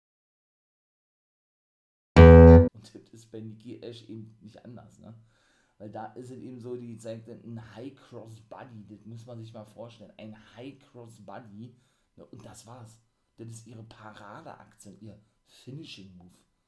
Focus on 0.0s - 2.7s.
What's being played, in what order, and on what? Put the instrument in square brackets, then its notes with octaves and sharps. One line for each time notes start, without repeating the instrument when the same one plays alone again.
[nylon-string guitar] E2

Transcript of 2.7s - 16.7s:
Und das ist bei Nikki Ash eben nicht anders, ne? Weil da ist es eben so, die zeigt ein High Cross Body, das muss man sich mal vorstellen. Ein High Cross Body. Ne, und das war's. Das ist ihre Paradeaktion, ihr Finishing Move.